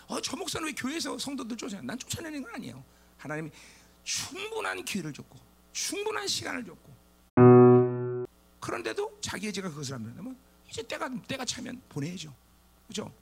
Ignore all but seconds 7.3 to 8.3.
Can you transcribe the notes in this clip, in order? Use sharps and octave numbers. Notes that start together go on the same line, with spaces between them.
B2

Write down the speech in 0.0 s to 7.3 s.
어, 저 목사는 왜 교회에서 성도들 쫓아내? 난 쫓아내는 건 아니에요. 하나님이 충분한 기회를 줬고, 충분한 시간을 줬고,